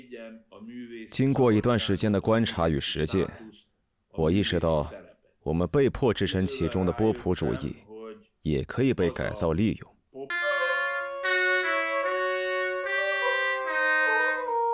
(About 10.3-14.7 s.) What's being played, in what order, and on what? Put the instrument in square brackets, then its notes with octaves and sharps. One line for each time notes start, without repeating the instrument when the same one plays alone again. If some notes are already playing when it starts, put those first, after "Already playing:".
Already playing: [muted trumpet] F4
[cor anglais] D5
C#5
C5
C#5
[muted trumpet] F#4
E4
[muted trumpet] F#4 [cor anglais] C#5
[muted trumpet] G4 [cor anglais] C#5
[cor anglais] D5
C#5
B4
C5
[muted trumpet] D#4
[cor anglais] A4
B4
C5
B4
A#4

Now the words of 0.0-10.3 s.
经过一段时间的观察与实践，我意识到，我们被迫置身其中的波普主义，也可以被改造利用，